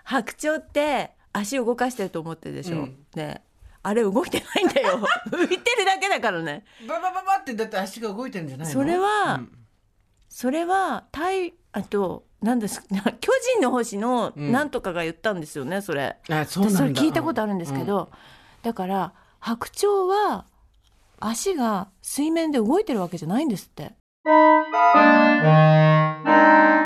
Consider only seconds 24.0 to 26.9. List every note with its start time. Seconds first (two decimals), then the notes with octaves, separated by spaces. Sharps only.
24.25 D#4 B5
24.72 A4 F5 B5 D#6
24.94 G3 G#3 A#3 D4
25.40 D#3
26.25 A#2 G#3 C4 D4 D#4